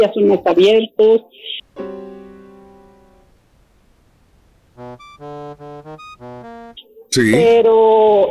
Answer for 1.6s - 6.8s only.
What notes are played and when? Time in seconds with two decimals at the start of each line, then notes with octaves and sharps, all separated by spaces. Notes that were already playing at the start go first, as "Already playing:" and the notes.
1.76 G3 C4 F#4 G4 C5 C#5
4.77 B2
5.00 D6
5.20 D3
5.59 D3
5.85 D#3
5.99 D#6
6.20 B2
6.43 A#3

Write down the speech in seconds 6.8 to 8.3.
Pero